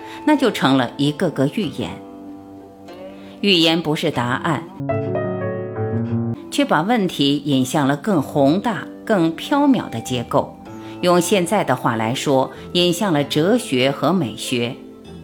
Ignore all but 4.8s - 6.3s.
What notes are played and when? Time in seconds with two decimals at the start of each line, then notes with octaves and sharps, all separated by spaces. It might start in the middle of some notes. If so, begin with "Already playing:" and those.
Already playing: C#3
4.89 A2 E5
5.06 F#3
5.15 D#5
5.24 F#3
5.41 A2 C#5
5.58 F#3
5.76 A2
5.93 A#2
6.10 A#2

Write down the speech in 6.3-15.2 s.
却把问题引向了更宏大、更缥缈的结构。用现在的话来说，引向了哲学和美学。